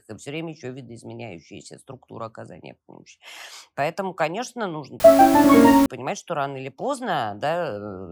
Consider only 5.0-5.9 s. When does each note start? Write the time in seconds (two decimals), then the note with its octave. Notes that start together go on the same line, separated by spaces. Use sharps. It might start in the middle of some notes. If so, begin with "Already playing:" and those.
5.04 C#4 E5
5.19 E4 G5
5.34 D4 A5
5.44 C#4
5.49 C#6
5.54 A#3
5.64 C#4 A#5